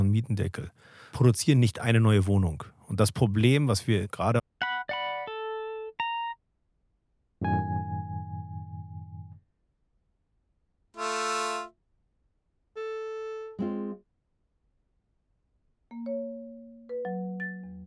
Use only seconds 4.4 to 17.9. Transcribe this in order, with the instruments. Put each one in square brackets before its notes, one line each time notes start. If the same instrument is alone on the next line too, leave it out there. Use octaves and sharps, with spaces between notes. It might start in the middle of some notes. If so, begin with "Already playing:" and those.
[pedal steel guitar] F#5 B5
D5 F#5 B5
A4
A#5
[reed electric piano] F#2 A2 D#3 G#5
[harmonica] A3 F4 E5
[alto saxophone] A4
[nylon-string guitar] G#3 C4 F4
[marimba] A#3
C#5
B4
F#3
A6
E2